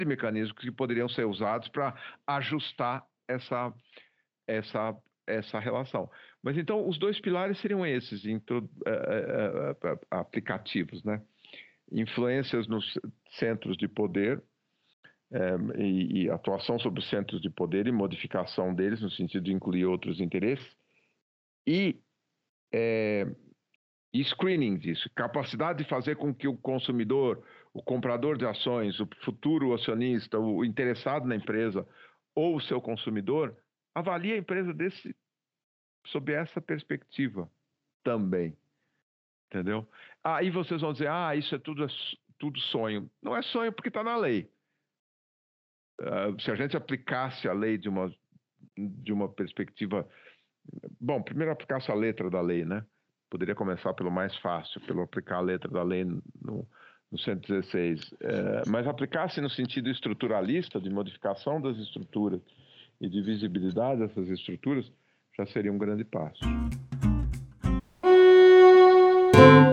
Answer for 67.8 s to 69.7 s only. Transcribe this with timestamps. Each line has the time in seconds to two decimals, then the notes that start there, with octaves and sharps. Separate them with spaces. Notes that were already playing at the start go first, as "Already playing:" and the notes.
68.04 F#4
69.33 D3 C4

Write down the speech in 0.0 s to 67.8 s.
mecanismos que poderiam ser usados para ajustar essa, essa, essa relação. Mas então, os dois pilares seriam esses, intro, é, é, aplicativos, né? Influências nos centros de poder, e, e atuação sobre os centros de poder e modificação deles, no sentido de incluir outros interesses, e, é, screening disso, capacidade de fazer com que o consumidor, o comprador de ações, o futuro acionista, o interessado na empresa ou o seu consumidor avalie a empresa desse sob essa perspectiva também. Entendeu? Aí vocês vão dizer: ah, isso é tudo, é tudo sonho. Não é sonho porque está na lei. Uh, se a gente aplicasse a lei de uma, de uma perspectiva Bom, primeiro aplicar a letra da lei, né? Poderia começar pelo mais fácil, pelo aplicar a letra da lei no, no 116. É, mas aplicar-se no sentido estruturalista, de modificação das estruturas e de visibilidade dessas estruturas, já seria um grande passo.